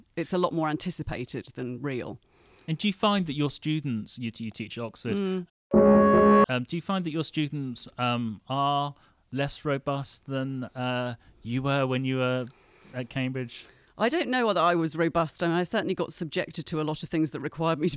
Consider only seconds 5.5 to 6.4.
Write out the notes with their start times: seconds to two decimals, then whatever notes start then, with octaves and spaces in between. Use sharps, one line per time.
5.74 G#3 C#5
5.94 G#3
6.14 G#3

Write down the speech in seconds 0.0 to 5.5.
It's a lot more anticipated than real. And do you find that your students, you, you teach at Oxford, Mm.